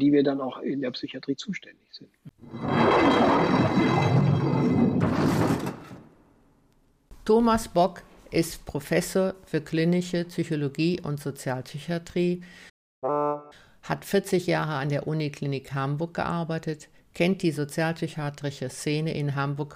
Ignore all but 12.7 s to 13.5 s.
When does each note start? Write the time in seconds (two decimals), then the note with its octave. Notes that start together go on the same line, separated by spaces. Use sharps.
13.03 C3
13.08 D3